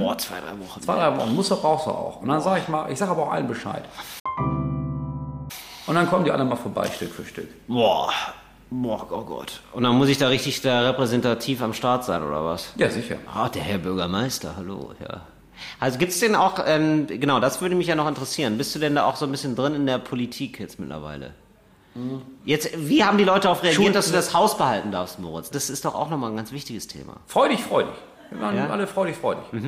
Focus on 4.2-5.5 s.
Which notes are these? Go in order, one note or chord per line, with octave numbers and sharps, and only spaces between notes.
C6
D2 C3 G3 B3 E4 B5 D6